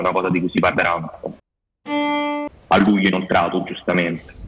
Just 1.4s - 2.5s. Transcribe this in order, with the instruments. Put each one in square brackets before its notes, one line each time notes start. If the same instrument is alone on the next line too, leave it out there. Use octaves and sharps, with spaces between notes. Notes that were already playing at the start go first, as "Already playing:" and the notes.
[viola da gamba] D4